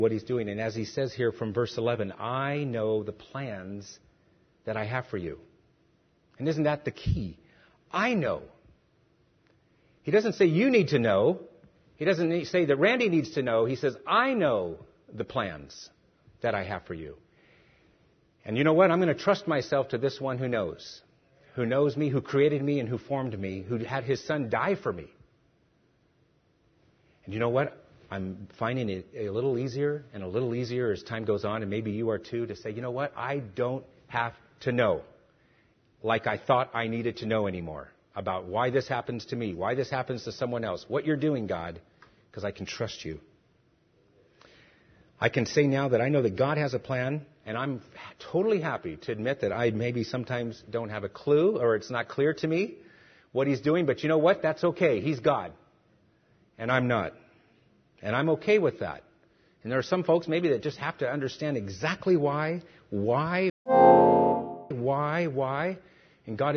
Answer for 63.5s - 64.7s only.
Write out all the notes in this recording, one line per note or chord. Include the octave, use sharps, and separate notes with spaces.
F2 C#3 F3 A#3 C4 C5